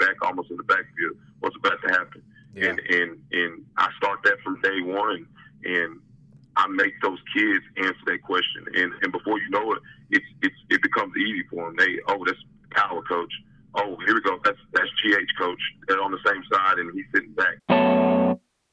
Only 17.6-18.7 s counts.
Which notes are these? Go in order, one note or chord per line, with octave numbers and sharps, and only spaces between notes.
F#2 A3 B3 C#5 A5